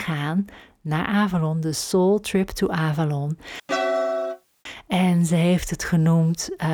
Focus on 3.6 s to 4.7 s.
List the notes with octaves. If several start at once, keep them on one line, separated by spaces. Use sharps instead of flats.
C4 F#4 E5